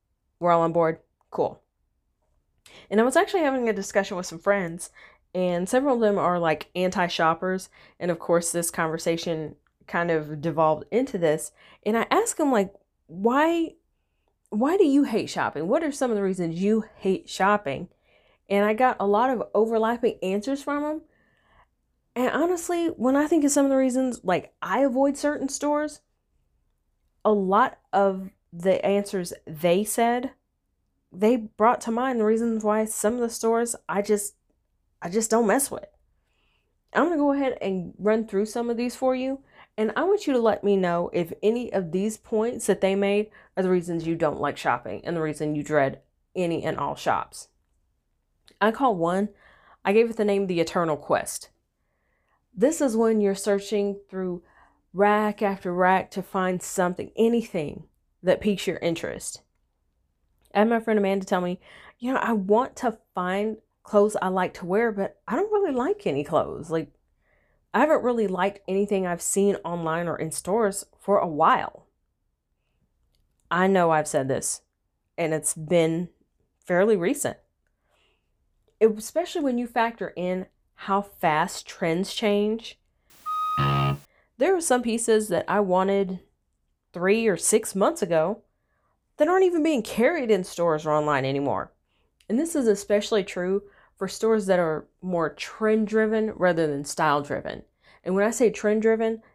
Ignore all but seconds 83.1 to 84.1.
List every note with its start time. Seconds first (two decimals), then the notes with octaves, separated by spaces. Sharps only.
83.26 D#6
83.59 C#2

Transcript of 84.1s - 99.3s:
There are some pieces that I wanted three or six months ago that aren't even being carried in stores or online anymore. And this is especially true for stores that are more trend driven rather than style driven. And when I say trend driven,